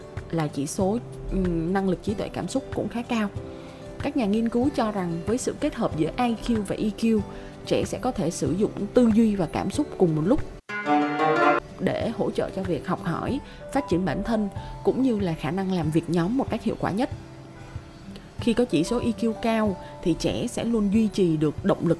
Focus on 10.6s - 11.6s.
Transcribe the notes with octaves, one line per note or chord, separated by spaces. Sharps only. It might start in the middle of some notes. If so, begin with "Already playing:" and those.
G#3
D3 D4
A#4
D#3 D4
F4
D3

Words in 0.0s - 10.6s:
là chỉ số um, năng lực trí tuệ cảm xúc cũng khá cao. Các nhà nghiên cứu cho rằng với sự kết hợp giữa IQ và EQ trẻ sẽ có thể sử dụng tư duy và cảm xúc cùng một lúc